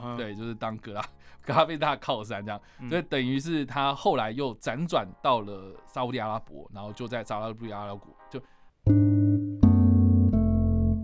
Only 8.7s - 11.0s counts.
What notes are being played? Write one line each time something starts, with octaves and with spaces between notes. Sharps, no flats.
G#2 D4
F#2 A3 B3
F1 A3